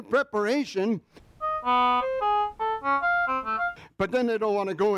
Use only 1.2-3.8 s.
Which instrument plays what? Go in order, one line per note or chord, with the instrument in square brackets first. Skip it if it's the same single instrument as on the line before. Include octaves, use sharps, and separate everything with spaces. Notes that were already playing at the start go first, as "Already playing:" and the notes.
[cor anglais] D#5
B3
C5
G#4
A4
C#4
F5
C4
A3
F5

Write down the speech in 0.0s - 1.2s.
of preparation,